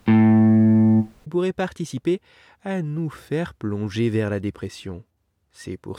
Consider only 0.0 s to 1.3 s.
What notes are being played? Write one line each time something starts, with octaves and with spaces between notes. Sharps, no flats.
A2